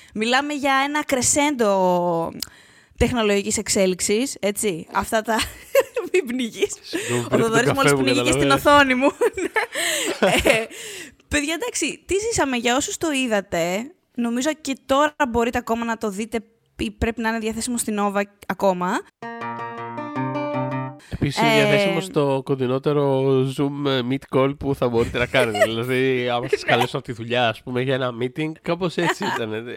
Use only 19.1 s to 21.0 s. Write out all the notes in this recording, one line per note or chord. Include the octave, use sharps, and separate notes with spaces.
A#3
A#2
A#3
A#2
D4
C3
D4
C3
C3